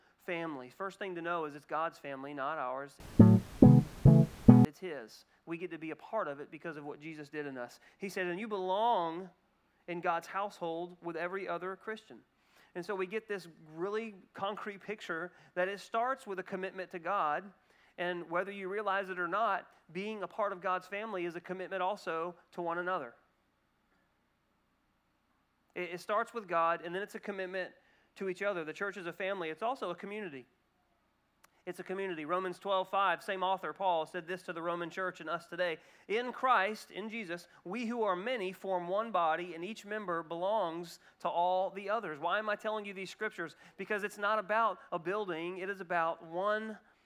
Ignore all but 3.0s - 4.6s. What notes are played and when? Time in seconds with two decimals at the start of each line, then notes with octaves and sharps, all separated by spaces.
3.19 A2 F#3 A3
3.62 C3 D#3 G#3 B3
4.05 C#3 E3 A3
4.48 B2 G#3 B3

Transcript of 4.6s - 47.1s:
It's his. We get to be a part of it because of what Jesus did in us. He said, "And you belong in God's household with every other Christian." And so we get this really concrete picture that it starts with a commitment to God. And whether you realize it or not, being a part of God's family is a commitment also to one another. It, starts with God, and then it's a commitment to each other. The church is a family, it's also a community. It's a community. Romans 12, 5, same author, Paul, said this to the Roman church and us today. In Christ, in Jesus, we who are many form one body, and each member belongs to all the others. Why am I telling you these scriptures? Because it's not about a building, it is about one